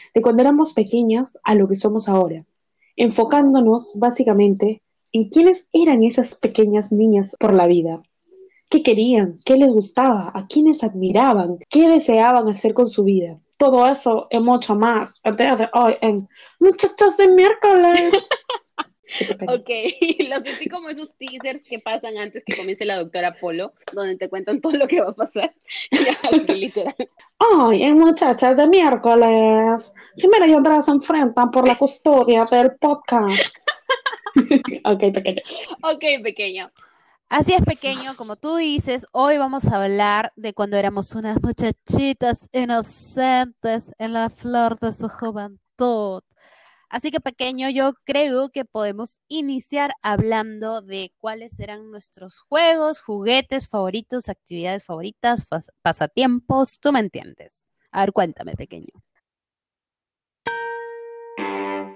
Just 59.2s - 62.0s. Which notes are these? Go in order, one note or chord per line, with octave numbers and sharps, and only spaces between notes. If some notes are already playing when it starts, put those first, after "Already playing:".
A#4 A#5 G6
G2